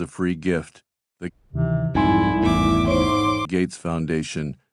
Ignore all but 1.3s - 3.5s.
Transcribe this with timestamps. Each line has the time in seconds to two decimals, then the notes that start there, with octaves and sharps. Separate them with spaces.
1.53 D2 C3 D#3 E3
1.95 C2 F2 G#2 D#4 E4 G#5 C6
2.43 G#1 E2 A2 E5 D6
2.88 G#2 C5 C#5 C6 D6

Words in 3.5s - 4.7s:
Gates Foundation